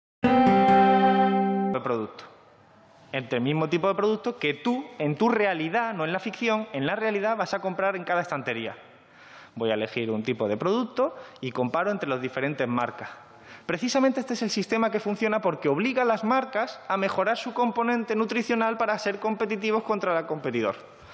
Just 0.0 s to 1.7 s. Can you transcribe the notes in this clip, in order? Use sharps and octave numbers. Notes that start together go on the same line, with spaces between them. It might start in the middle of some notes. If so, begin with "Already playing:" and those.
B3 C4
G3
G3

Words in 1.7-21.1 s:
de producto. Entre el mismo tipo de producto que tú, en tu realidad, no en la ficción, en la realidad vas a comprar en cada estantería. Voy a elegir un tipo de producto y comparo entre las diferentes marcas. Precisamente este es el sistema que funciona porque obliga a las marcas a mejorar su componente nutricional para ser competitivos contra el competidor.